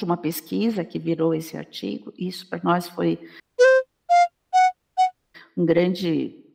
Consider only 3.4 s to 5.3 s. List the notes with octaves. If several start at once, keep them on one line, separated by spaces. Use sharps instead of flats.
B4
C5
F5
F#5
F#5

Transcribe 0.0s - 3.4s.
de uma pesquisa que virou esse artigo. Isso para nós foi